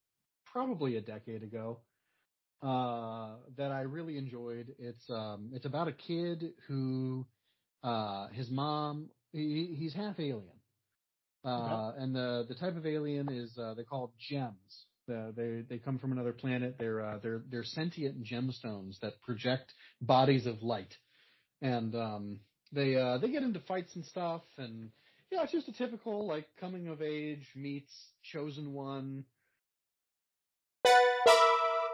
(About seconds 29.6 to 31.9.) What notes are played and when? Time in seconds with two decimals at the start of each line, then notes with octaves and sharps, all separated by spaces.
30.85 B4 F#5 A6
31.26 A#4 E5 B5 D6 E6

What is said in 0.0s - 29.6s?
probably a decade ago. Uh, that I really enjoyed. It's um, it's about a kid who, uh, his mom, he, he's half alien. Uh, and the the type of alien is uh, they call it gems. The, they they come from another planet. They're uh, they're they're sentient gemstones that project bodies of light, and um, they uh, they get into fights and stuff. And yeah, it's just a typical like coming of age meets chosen one